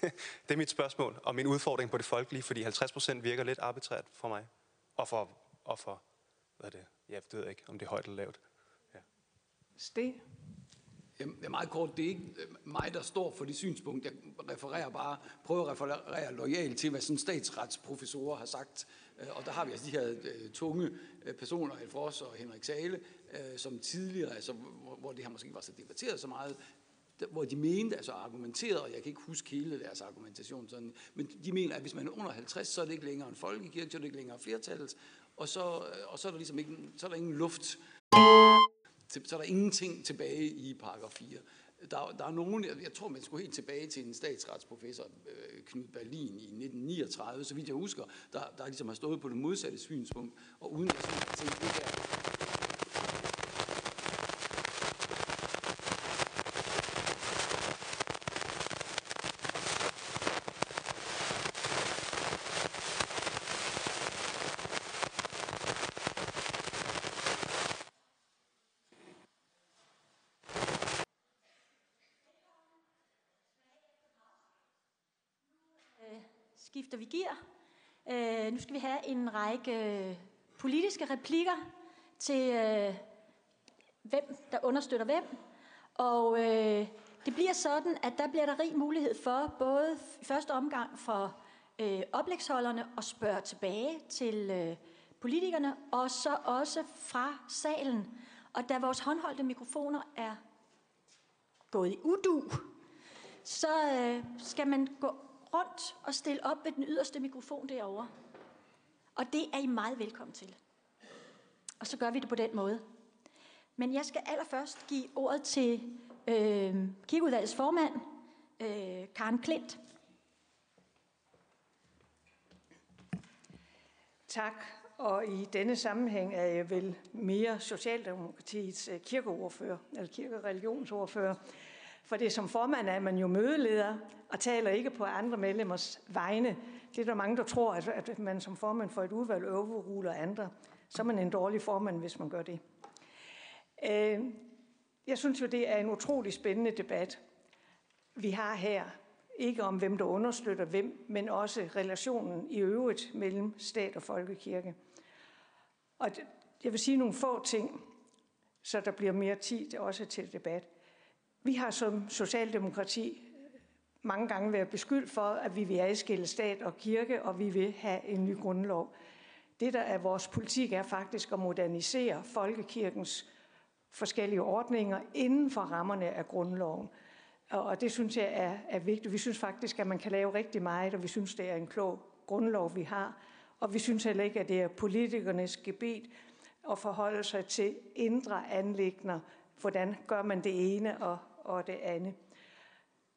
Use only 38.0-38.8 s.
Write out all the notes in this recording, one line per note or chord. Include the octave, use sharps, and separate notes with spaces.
A3 G#4 C6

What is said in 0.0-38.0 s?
det er mit spørgsmål, og min udfordring på det folkelige, fordi 50 procent virker lidt arbitrært for mig. Og for, og for hvad er det? Jeg ved ikke, om det er højt eller lavt. Ja. Sten? Jamen, det meget kort. Det er ikke øh, mig, der står for det synspunkt. Jeg refererer bare, prøver at referere lojalt til, hvad sådan statsretsprofessorer har sagt. Øh, og der har vi altså de her øh, tunge personer, personer, Ross og Henrik Sale, som tidligere, altså, hvor, det her måske ikke så debatteret så meget, hvor de mente, altså argumenterede, og jeg kan ikke huske hele deres argumentation, sådan, men de mener, at hvis man er under 50, så er det ikke længere en folkekirke, så er det ikke længere flertallet, og så, og så er der ligesom ikke, så er der ingen luft,